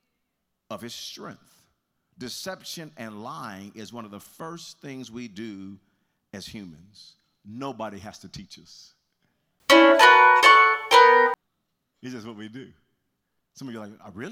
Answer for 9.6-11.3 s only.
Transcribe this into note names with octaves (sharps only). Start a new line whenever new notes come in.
C#4 D4 E4
F#4 A#4 B4 A5
A4 D5 F#5 C#6
B3 A#4 G5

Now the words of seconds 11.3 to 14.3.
It's just what we do. Some of you are like, oh, really?